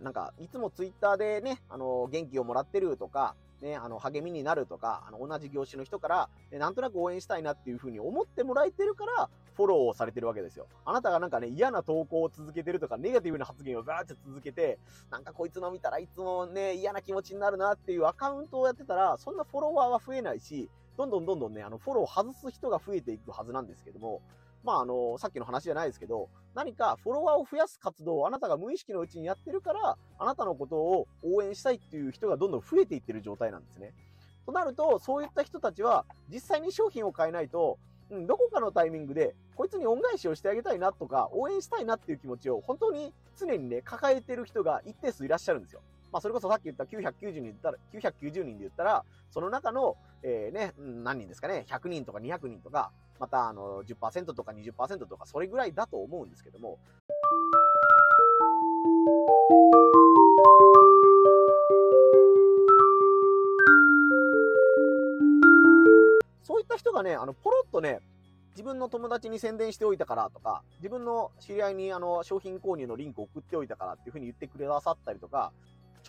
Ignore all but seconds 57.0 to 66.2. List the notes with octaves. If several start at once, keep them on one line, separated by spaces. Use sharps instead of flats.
D5
D6
E4
D5 E6
D5
F6
E6
D5 F6
E6
A#4
E4 A5
E4
E4
D5
A#4 G5
E4 F5
A#4 D6
E4 C6
G4 A#5
D5
C6
G4
D6
G4
G4
D5
D5
G4
C5
G4
G4
G4
E6
G4 D6
G4
G4
G4
G6
D4 F6
D4
C5
A4
C5
D4
D4
D4
E4 F6
E4
A4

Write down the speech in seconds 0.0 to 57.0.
なんか、いつもツイッターでね、あの、元気をもらってるとか、ね、あの、励みになるとか、あの、同じ業種の人から、ね、なんとなく応援したいなっていうふうに思ってもらえてるから、フォローをされてるわけですよ。あなたがなんかね、嫌な投稿を続けてるとか、ネガティブな発言をバーって続けて、なんかこいつの見たらいつもね、嫌な気持ちになるなっていうアカウントをやってたら、そんなフォロワーは増えないし、どんどんどんどんね、あの、フォローを外す人が増えていくはずなんですけども、まあ、あの、さっきの話じゃないですけど、何かフォロワーを増やす活動をあなたが無意識のうちにやってるから、あなたのことを応援したいっていう人がどんどん増えていってる状態なんですね。となると、そういった人たちは、実際に商品を買えないと、うん、どこかのタイミングで、こいつに恩返しをしてあげたいなとか、応援したいなっていう気持ちを、本当に常にね、抱えてる人が一定数いらっしゃるんですよ。まあ、それこそさっき言った990人で言ったら、990人で言ったら、その中の、えー、ね、何人ですかね、100人とか200人とか、また、あの、10%とか20%とか、それぐらいだと思うんですけども、